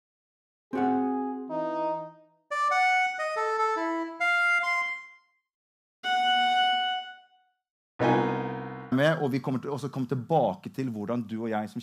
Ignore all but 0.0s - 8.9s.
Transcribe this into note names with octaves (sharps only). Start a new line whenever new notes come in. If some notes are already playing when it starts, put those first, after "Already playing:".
C4 F#4 G#4 F#5
E3 D#4
D5
F#5
D#5
A4
A4
E4
F5
C6
F#5
C2 B3 D#4 F4 G#5